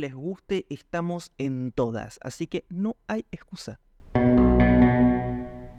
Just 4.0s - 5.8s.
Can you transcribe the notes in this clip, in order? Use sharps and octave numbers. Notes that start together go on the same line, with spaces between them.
B2
B1
B2
B2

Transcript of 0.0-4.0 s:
les guste, estamos en todas. Así que no hay excusa.